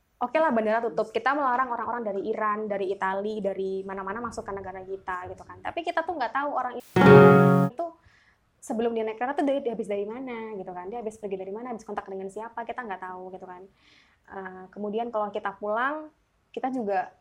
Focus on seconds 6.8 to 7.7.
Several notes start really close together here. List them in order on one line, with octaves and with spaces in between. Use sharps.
F#3 C#4 C#3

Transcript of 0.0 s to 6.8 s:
oke okay lah bandara tutup. Kita melarang orang-orang dari Iran dari Italia dari mana-mana masuk ke negara kita gitu kan. Tapi kita tuh nggak tahu orang